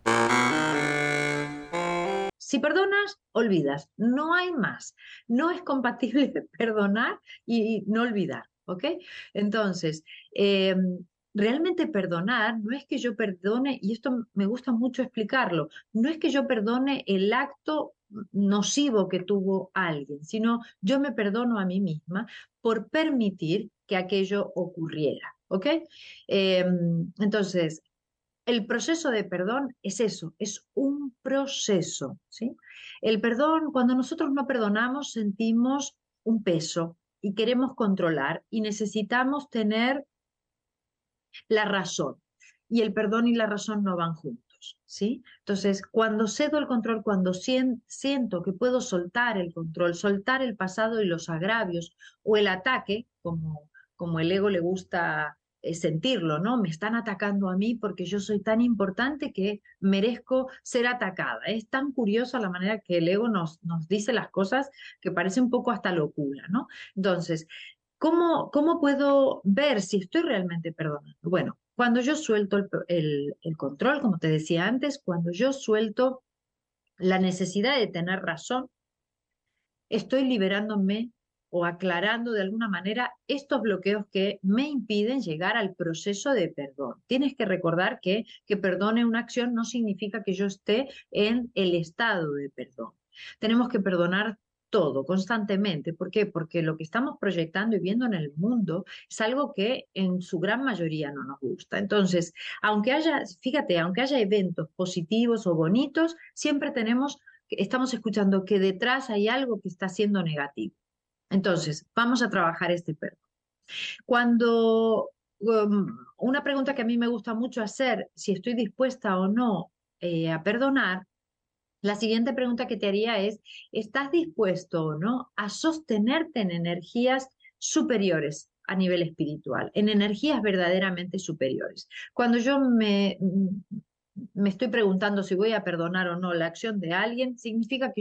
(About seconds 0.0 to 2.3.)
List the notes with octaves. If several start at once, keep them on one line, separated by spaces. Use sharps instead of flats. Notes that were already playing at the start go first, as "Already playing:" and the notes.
A#2
B2
D#3
D3
F3
G3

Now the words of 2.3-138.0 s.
Si perdonas, olvidas. No hay más. No es compatible perdonar y no olvidar. ¿Ok? Entonces, eh, realmente perdonar no es que yo perdone, y esto me gusta mucho explicarlo, no es que yo perdone el acto nocivo que tuvo alguien, sino yo me perdono a mí misma por permitir que aquello ocurriera. ¿Ok? Em, entonces, el proceso de perdón es eso, es un proceso. ¿sí? El perdón, cuando nosotros no perdonamos, sentimos un peso y queremos controlar y necesitamos tener la razón. Y el perdón y la razón no van juntos. ¿Sí? Entonces, cuando cedo el control, cuando siento que puedo soltar el control, soltar el pasado y los agravios o el ataque, como, como el ego le gusta eh, sentirlo, ¿no? Me están atacando a mí porque yo soy tan importante que merezco ser atacada. Es tan curiosa la manera que el ego nos, nos dice las cosas que parece un poco hasta locura, ¿no? Entonces, ¿cómo, ¿cómo puedo ver si estoy realmente perdonando? Bueno, cuando yo suelto el, control, como te decía antes, cuando yo suelto la necesidad de tener razón, estoy liberándome o aclarando de alguna manera estos bloqueos que me impiden llegar al proceso de perdón. Tienes que recordar que que perdone una acción no significa que yo esté en el estado de perdón. Tenemos que perdonar todo, constantemente. ¿Por qué? Porque lo que estamos proyectando y viendo en el mundo es algo que en su gran mayoría no nos gusta. Entonces, aunque haya, fíjate, aunque haya eventos positivos o bonitos, siempre tenemos, estamos escuchando que detrás hay algo que está siendo negativo. Entonces, vamos a trabajar este perdón. Cuando um, una pregunta que a mí me gusta mucho hacer, si estoy dispuesta o no eh, a perdonar, La siguiente pregunta que te haría es, ¿estás dispuesto o no a sostenerte en energías superiores a nivel espiritual, en energías verdaderamente superiores? Cuando yo me, me estoy preguntando si voy a perdonar o no la acción de alguien, significa que